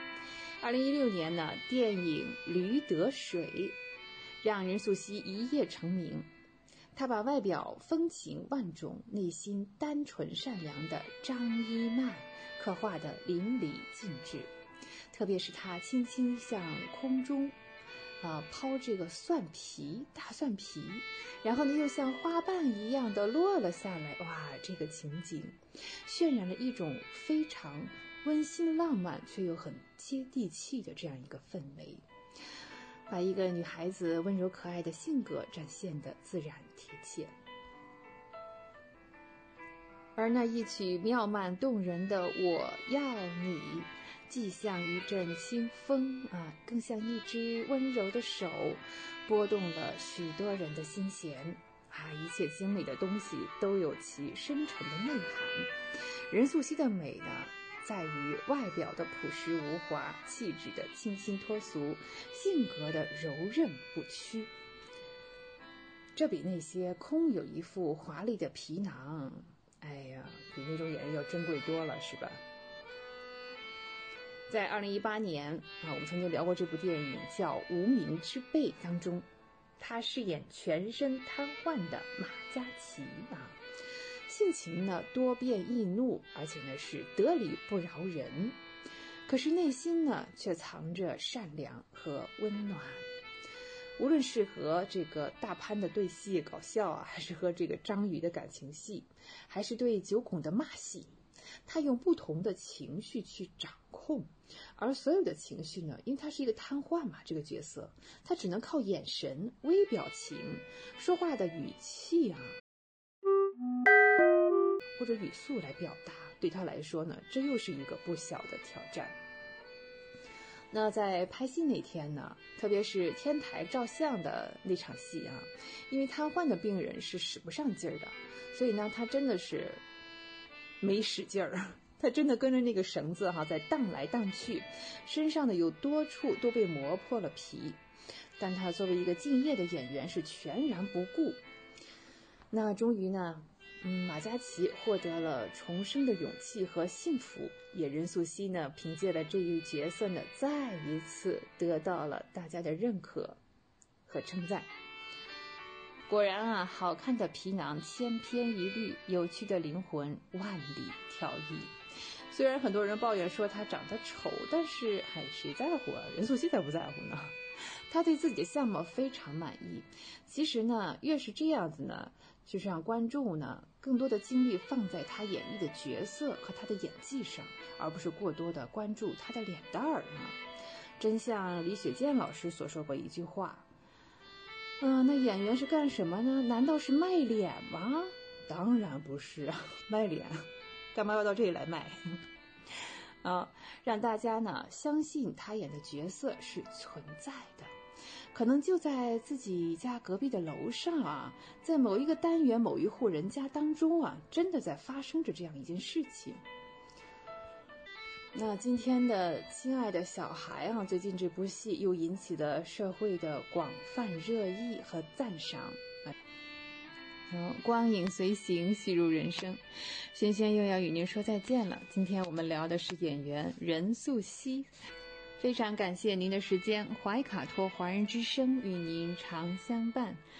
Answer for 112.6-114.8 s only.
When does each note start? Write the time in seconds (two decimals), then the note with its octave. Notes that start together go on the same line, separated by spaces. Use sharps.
113.25 G4
113.55 B3
113.86 G#4 F#5 G6 B6
114.18 F4 D#5
114.49 G4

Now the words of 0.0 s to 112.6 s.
二零一六年呢，电影《驴得水》让任素汐一夜成名。她把外表风情万种、内心单纯善良的张一曼刻画的淋漓尽致。特别是她轻轻向空中，啊抛这个蒜皮大蒜皮，然后呢又像花瓣一样的落了下来。哇，这个情景渲染了一种非常。温馨浪漫却又很接地气的这样一个氛围，把一个女孩子温柔可爱的性格展现的自然贴切。而那一曲妙曼动人的《我要你》，既像一阵清风啊，更像一只温柔的手，拨动了许多人的心弦啊！一切精美的东西都有其深沉的内涵。任素汐的美呢？在于外表的朴实无华，气质的清新脱俗，性格的柔韧不屈。这比那些空有一副华丽的皮囊，哎呀，比那种演员要珍贵多了，是吧？在二零一八年啊，我们曾经聊过这部电影，叫《无名之辈》当中，他饰演全身瘫痪的马嘉祺啊。性情呢多变易怒，而且呢是得理不饶人，可是内心呢却藏着善良和温暖。无论是和这个大潘的对戏搞笑啊，还是和这个张宇的感情戏，还是对九孔的骂戏，他用不同的情绪去掌控。而所有的情绪呢，因为他是一个瘫痪嘛，这个角色他只能靠眼神、微表情、说话的语气啊